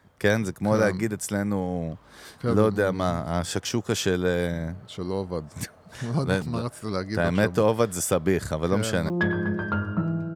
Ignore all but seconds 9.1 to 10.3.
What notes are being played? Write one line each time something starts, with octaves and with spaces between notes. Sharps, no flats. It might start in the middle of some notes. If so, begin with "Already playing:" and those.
Already playing: F3
G#2 G#6
G6
G#2 G#6
G6
G#2 F6
E3 E6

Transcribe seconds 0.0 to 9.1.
כן, זה כמו כן. להגיד אצלנו, כן, לא יודע מה, השקשוקה של... שלא עבד. יודעת מה רצית להגיד את האמת, עכשיו. עובד זה סביח, אבל לא כן, משנה.